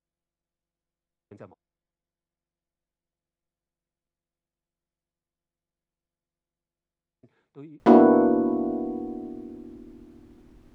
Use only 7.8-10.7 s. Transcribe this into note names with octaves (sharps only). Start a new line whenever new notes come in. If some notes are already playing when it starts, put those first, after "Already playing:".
A#3 B3 D4 E4 F#4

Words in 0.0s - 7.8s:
定在毛都